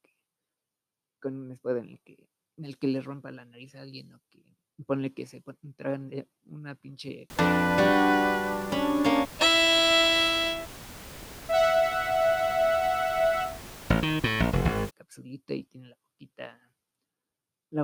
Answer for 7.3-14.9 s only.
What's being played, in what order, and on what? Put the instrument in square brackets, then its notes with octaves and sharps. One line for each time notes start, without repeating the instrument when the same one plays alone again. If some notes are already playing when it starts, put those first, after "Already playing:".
[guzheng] F2 [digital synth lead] D4 [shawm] B4
[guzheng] G3 F#4
C#4 B5
A#3 C#4
[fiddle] E4 E5
[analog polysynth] E5 F#5
[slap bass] A1
D#3
A2
A#1
F1
G#1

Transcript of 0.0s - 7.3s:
que con un espada en el que, en el que le rompa la nariz a alguien o que ponle que se tragan de una pinche